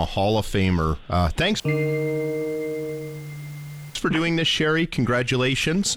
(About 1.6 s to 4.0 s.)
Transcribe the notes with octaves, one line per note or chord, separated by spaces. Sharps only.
D3 D#3 C7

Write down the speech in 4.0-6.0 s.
for doing this, Sherry. Congratulations.